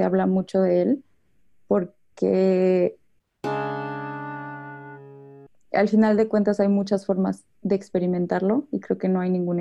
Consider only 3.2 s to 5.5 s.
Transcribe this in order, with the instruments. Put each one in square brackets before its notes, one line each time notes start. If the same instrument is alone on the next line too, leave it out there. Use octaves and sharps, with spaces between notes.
[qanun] C#3 G#3 [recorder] D4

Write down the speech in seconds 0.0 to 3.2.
habla mucho de él, porque